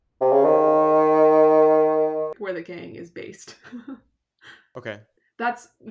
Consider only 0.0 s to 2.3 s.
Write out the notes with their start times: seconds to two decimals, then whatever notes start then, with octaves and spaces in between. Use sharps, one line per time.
0.21 C3
0.32 C#3
0.44 D#3